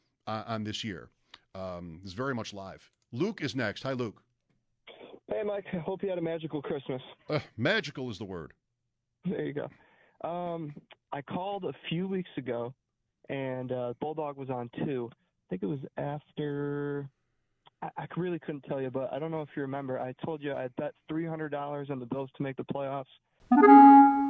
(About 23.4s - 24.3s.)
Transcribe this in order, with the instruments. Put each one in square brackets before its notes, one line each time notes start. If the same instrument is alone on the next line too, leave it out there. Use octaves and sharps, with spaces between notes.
[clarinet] B3
D4
G#4
C#4